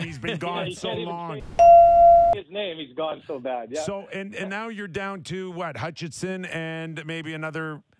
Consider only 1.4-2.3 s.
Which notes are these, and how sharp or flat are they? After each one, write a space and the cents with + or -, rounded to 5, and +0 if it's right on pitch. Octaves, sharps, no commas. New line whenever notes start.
F5 -35